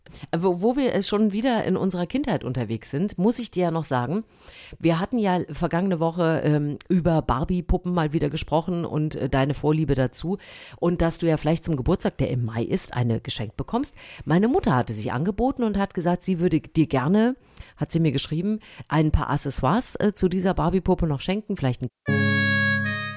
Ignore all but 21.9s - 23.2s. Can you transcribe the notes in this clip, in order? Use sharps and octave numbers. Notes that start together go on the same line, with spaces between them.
G#2 C#3 G#3 C#5
D#5